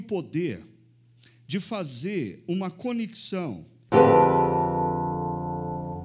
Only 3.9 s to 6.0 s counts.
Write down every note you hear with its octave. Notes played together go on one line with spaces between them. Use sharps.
F2 D3 G4 G#4 A#4 B4